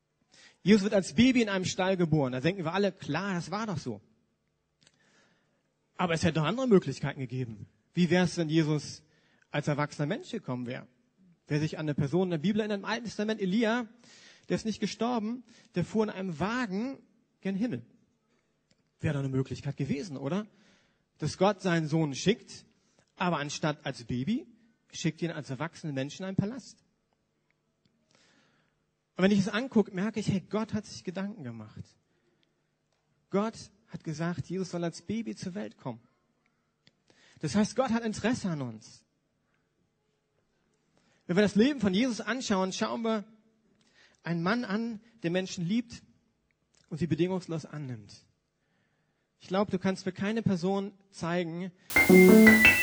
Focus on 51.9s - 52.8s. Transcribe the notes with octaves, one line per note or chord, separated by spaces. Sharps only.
C7
F#3
A3
B6
E7